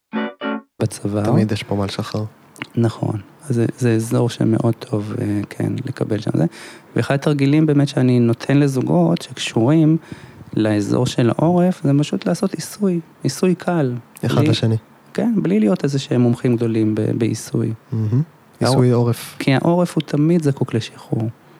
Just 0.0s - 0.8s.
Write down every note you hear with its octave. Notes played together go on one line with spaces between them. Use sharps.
A3 C#4 F#4 B4 D5
A3 C#4 F#4 A4 D5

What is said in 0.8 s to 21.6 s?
בצוואר. תמיד יש פה מה לשחרר. נכון, זה, זה אזור שמאוד טוב, אה, כן, לקבל שם זה. ואחד התרגילים באמת שאני נותן לזוגות שקשורים לאזור של העורף, זה פשוט לעשות עיסוי, עיסוי קל. אחד בלי- לשני. כן, בלי להיות איזה שהם מומחים גדולים ב- בעיסוי. עיסוי עורף. כי העורף הוא תמיד זקוק לשחרור.